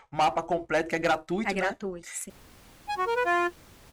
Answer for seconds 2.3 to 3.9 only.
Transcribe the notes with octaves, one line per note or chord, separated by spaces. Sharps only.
G#5
F#4
A#4
B4
F4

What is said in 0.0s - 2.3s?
o mapa completo, que é gratuito. É né? gratuito, sim.